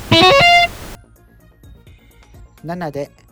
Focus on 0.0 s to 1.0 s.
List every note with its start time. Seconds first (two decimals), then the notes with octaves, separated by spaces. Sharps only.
0.12 E4
0.22 F#4
0.31 C#5
0.41 F5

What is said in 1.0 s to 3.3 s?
7で